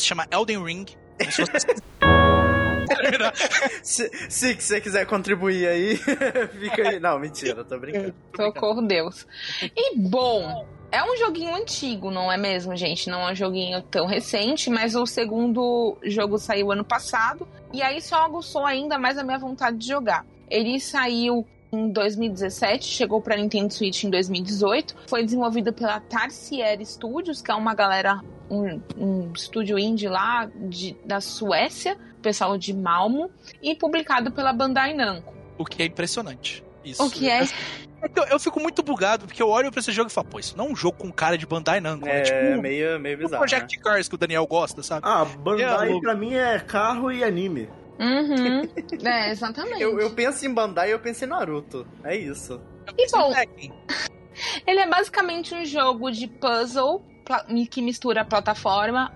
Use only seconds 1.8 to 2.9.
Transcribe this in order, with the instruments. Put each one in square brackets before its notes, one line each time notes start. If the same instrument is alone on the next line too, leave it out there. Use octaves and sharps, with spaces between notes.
[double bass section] E2 G#2 [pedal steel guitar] C#5